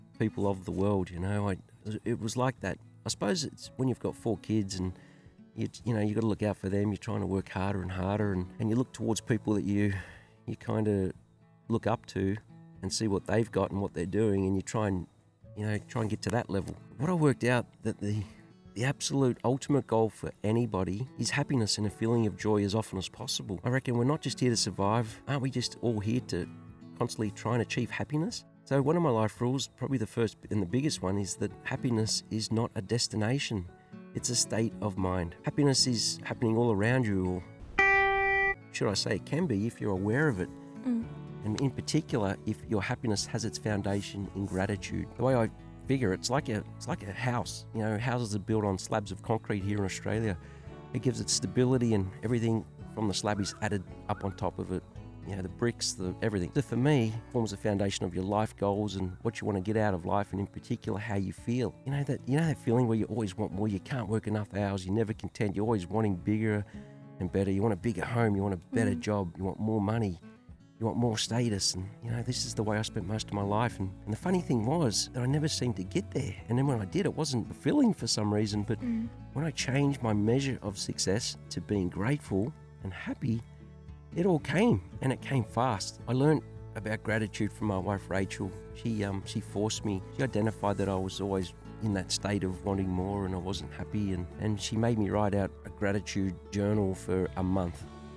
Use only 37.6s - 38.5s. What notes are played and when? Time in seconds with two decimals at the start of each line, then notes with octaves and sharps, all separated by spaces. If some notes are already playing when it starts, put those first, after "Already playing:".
37.79 G4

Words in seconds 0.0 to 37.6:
people of the world, you know. I, it was like that. I suppose it's when you've got four kids and you, you know, you got to look out for them. You're trying to work harder and harder and, and you look towards people that you, you kind of look up to and see what they've got and what they're doing and you try and, you know, try and get to that level. What I worked out that the the absolute ultimate goal for anybody is happiness and a feeling of joy as often as possible. I reckon we're not just here to survive, aren't we just all here to constantly try and achieve happiness? So, one of my life rules, probably the first and the biggest one, is that happiness is not a destination, it's a state of mind. Happiness is happening all around you, or